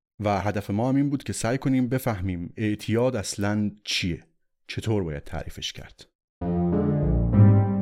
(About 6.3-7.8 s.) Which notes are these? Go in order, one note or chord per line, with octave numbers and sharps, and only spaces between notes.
F2
D3 G#3
A#1
G#2 G3 C4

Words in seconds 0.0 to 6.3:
و هدف ما هم این بود که سعی کنیم بفهمیم اعتیاد اصلا چیه؟ چطور باید تعریفش کرد؟